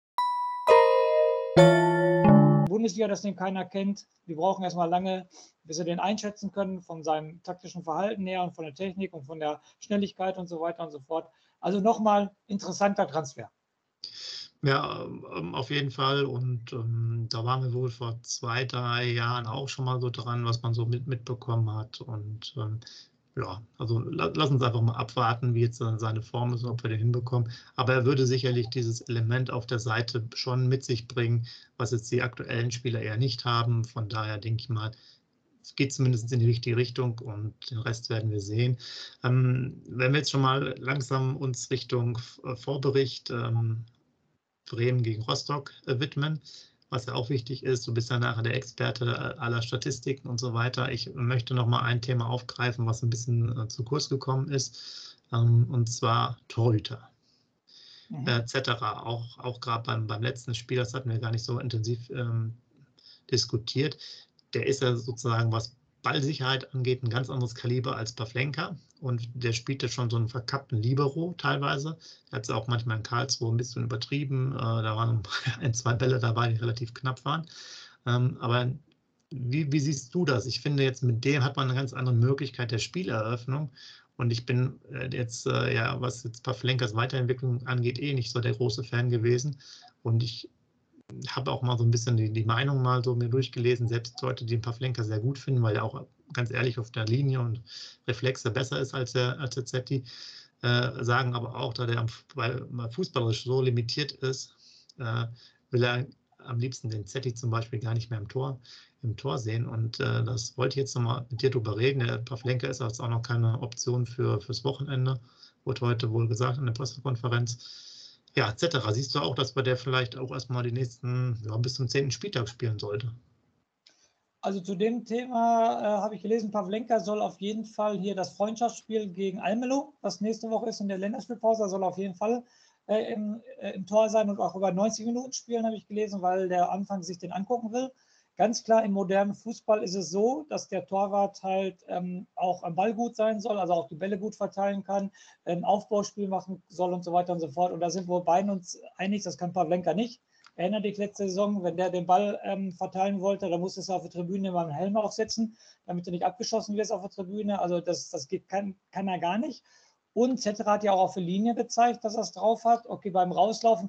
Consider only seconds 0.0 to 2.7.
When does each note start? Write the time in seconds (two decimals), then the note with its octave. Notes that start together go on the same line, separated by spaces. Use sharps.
0.18 B5
0.67 A#4 C5 D#5 B5
1.57 E3 F4 C#5 A5 A6
2.24 D3 G#3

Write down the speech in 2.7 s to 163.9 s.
Bundesliga, dass den keiner kennt. Die brauchen erstmal lange, bis sie den einschätzen können, von seinem taktischen Verhalten her und von der Technik und von der Schnelligkeit und so weiter und so fort. Also nochmal interessanter Transfer. Ja, ähm, auf jeden Fall. Und ähm, da waren wir wohl vor zwei, drei Jahren auch schon mal so dran, was man so mit, mitbekommen hat. Und ähm, ja, also la, lass uns einfach mal abwarten, wie jetzt seine Form ist und ob wir den hinbekommen. Aber er würde sicherlich dieses Element auf der Seite schon mit sich bringen, was jetzt die aktuellen Spieler eher nicht haben. Von daher denke ich mal, es geht zumindest in die richtige Richtung und den Rest werden wir sehen. Ähm, wenn wir jetzt schon mal langsam uns Richtung äh, Vorbericht ähm, Bremen gegen Rostock äh, widmen, was ja auch wichtig ist. Du bist ja nachher der Experte äh, aller Statistiken und so weiter. Ich möchte noch mal ein Thema aufgreifen, was ein bisschen äh, zu kurz gekommen ist, ähm, und zwar Torhüter. Mhm. etc. Auch, auch gerade beim, beim letzten Spiel, das hatten wir gar nicht so intensiv ähm, diskutiert. Der ist ja sozusagen, was Ballsicherheit angeht, ein ganz anderes Kaliber als Pavlenka. Und der spielte schon so einen verkappten Libero teilweise. Er hat es auch manchmal in Karlsruhe ein bisschen übertrieben. Äh, da waren ein, zwei Bälle dabei, die relativ knapp waren. Ähm, aber wie, wie, siehst du das? Ich finde, jetzt mit dem hat man eine ganz andere Möglichkeit der Spieleröffnung. Und ich bin äh, jetzt, äh, ja, was jetzt Pavlenkas Weiterentwicklung angeht, eh nicht so der große Fan gewesen. Und ich habe auch mal so ein bisschen die, die, Meinung mal so mir durchgelesen, selbst Leute, die den Pavlenka sehr gut finden, weil er auch ganz ehrlich auf der Linie und Reflexe besser ist als der, als der Zetti, äh, sagen aber auch, da der weil fußballerisch so limitiert ist, äh, will er am liebsten den Zetti zum Beispiel gar nicht mehr im Tor, im Tor sehen. Und äh, das wollte ich jetzt nochmal mit dir drüber reden. Der Pavlenka ist jetzt auch noch keine Option für, fürs Wochenende, wurde heute wohl gesagt in der Pressekonferenz ja, etc. Siehst du auch, dass wir der vielleicht auch erstmal die nächsten, ja, bis zum 10. Spieltag spielen sollte? Also zu dem Thema äh, habe ich gelesen, Pavlenka soll auf jeden Fall hier das Freundschaftsspiel gegen Almelo, was nächste Woche ist in der Länderspielpause, soll auf jeden Fall äh, im, äh, im Tor sein und auch über 90 Minuten spielen, habe ich gelesen, weil der Anfang sich den angucken will. Ganz klar, im modernen Fußball ist es so, dass der Torwart halt ähm, auch am Ball gut sein soll, also auch die Bälle gut verteilen kann, ein Aufbauspiel machen soll und so weiter und so fort. Und da sind wir beiden uns einig, das kann Pavlenka nicht. Erinnere dich letzte Saison, wenn der den Ball ähm, verteilen wollte, dann musste es auf der Tribüne mal einen Helm aufsetzen, damit du nicht abgeschossen wirst auf der Tribüne. Also das, das geht, kann, kann er gar nicht. Und Zetra hat ja auch auf der Linie gezeigt, dass er es drauf hat. Okay, beim Rauslaufen